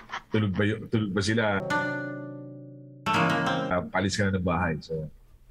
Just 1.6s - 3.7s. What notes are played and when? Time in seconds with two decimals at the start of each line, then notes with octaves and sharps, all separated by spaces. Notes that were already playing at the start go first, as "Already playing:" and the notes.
Already playing: C3 D#3 F#3
1.70 D4
3.06 A3
3.13 C#3 E3 G#3 A#3
3.30 A#3
3.46 C4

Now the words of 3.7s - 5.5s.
palis ka na ng bahay. So,